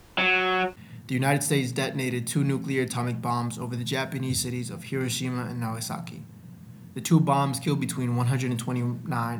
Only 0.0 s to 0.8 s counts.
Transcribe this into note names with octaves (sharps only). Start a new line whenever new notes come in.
F#3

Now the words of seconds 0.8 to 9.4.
the United States detonated two nuclear atomic bombs over the Japanese cities of Hiroshima and Nagasaki. The two bombs killed between 129